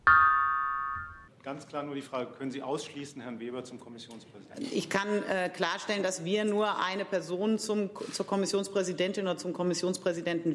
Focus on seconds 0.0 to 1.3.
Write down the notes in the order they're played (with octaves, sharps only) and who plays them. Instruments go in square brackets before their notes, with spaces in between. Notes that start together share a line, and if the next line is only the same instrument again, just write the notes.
[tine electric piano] C#6 D#6 F6 G6 A6